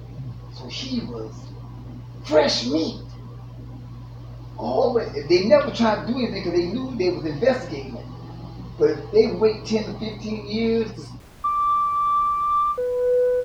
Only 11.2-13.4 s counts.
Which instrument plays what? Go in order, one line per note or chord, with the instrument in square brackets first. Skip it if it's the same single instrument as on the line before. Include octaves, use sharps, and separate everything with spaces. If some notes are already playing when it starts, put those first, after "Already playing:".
[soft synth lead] D6
B4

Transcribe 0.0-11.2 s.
So he was fresh meat. All the- they never tried to do anything because they knew they was investigating it. But if they wait 10 to 15 years